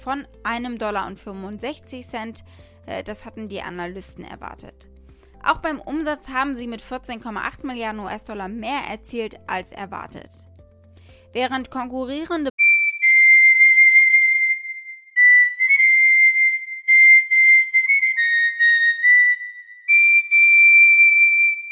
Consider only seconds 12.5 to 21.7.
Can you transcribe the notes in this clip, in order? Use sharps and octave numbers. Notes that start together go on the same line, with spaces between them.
D7
C7
B6
C7
C#7
C7
C7
C7
C7
C#7
C7
A#6
A#6
B6
D7
D7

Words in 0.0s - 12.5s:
von einem Dollar und 65 Cent. Äh, das hatten die Analysten erwartet. Auch beim Umsatz haben sie mit 14,8 Milliarden US-Dollar mehr erzielt als erwartet. Während konkurrierende